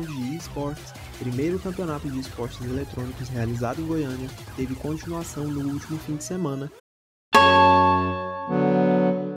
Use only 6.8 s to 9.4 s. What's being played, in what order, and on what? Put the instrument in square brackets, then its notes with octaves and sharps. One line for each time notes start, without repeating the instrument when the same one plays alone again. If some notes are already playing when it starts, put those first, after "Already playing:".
[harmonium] F#2 [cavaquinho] C#5 [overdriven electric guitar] A5
[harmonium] D3 F#3 B3